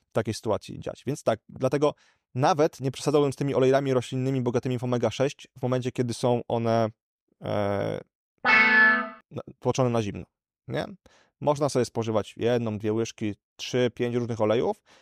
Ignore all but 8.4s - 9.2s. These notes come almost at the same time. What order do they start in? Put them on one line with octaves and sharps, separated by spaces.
B3 A4 A3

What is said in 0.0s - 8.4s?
w takiej sytuacji dziać. Więc tak, dlatego nawet nie przesadzałbym z tymi olejami roślinnymi bogatymi w omega-6 w momencie, kiedy są one e,